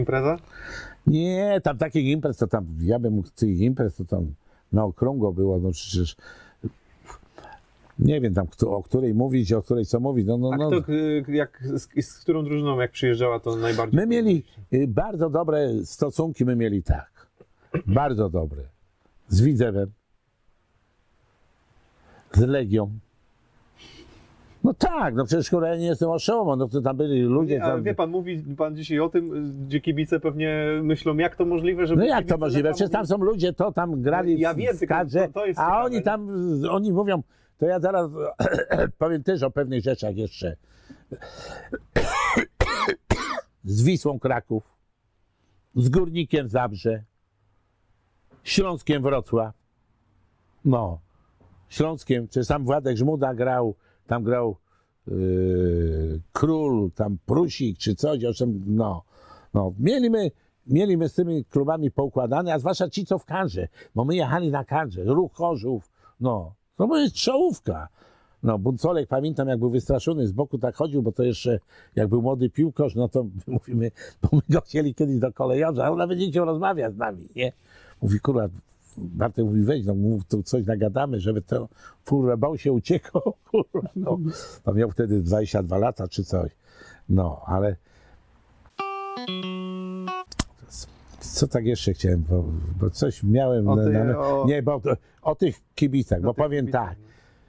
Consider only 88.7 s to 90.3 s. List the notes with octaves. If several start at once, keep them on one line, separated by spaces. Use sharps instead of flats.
G4
B3
F#3
F#3
F#4